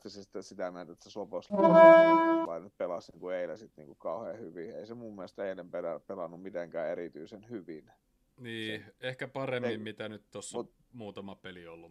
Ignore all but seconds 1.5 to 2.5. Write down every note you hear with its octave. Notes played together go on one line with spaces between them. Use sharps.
G#3
G3
E4
F3
E4